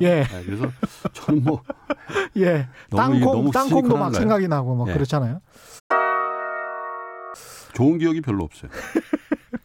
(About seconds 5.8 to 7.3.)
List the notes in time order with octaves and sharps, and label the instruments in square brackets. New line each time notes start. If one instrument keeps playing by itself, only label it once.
[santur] A#3 F#4 D#5 E5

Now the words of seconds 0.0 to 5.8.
예. 예 그래서 저는 뭐 예. 땅콩 땅콩도 막 생각이 나고 막 예. 그렇잖아요.